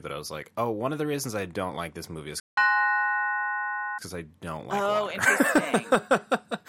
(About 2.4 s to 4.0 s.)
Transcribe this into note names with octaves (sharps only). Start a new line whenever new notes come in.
G#5 C6 F#6 A#6 E7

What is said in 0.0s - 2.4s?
that I was like, oh, one of the reasons I don't like this movie is